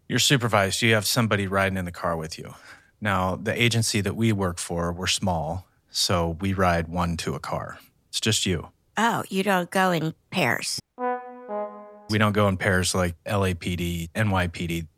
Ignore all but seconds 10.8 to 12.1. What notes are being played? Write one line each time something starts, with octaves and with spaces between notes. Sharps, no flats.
B3
G#3